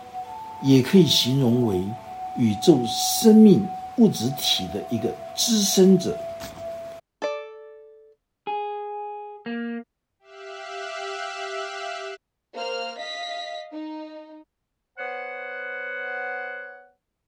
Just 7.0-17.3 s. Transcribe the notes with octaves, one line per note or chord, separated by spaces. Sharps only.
A4 D5
G#4
A#3
G4 E5 F5 E6 F#6
A#3 C5 F6
D#5 F5 B6
D#4
B3 C5 C#5 F#5